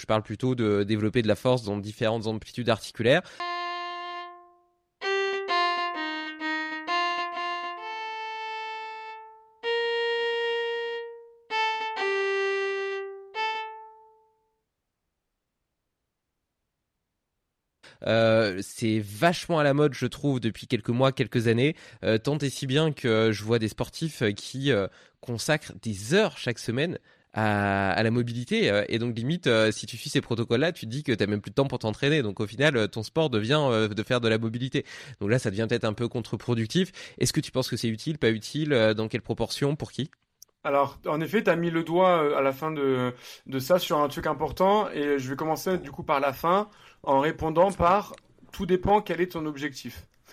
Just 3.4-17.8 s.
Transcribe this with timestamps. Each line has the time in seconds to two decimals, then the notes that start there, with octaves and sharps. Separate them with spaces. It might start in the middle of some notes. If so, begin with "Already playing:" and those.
Already playing: F4
5.02 G4
5.48 F4
5.95 D#4
6.41 D#4
6.87 F4
7.33 F4
7.80 A4
9.65 A#4
11.50 A4
11.97 G4
13.35 A4